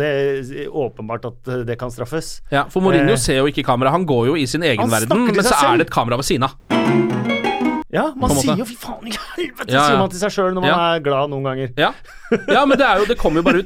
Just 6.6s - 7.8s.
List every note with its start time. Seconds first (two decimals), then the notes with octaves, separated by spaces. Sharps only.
6.71 G#2 A#3 E4 A#4 B5 C6
6.85 C#3 A3 E4 F4
7.10 B2 G#3
7.25 A#3 C#5
7.44 G4 G#5
7.61 B3 D#4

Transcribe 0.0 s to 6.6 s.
Det er åpenbart at eh, det kan straffes. Ja, for Mourinho Eh. ser jo ikke kamera, han går jo i sin egen verden, men så er det et kamera ved siden av.